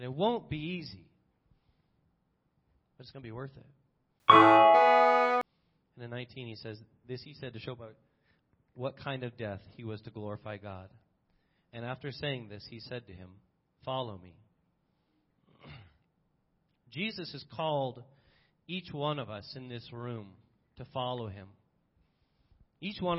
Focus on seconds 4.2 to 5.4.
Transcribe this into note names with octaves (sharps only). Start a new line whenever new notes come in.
A2 G#4 E5 C#6
B3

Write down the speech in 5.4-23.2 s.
And in 19 he says, this he said to show about what kind of death he was to glorify God. And after saying this, he said to him, Follow me. Jesus has called each one of us in this room to follow him. Each one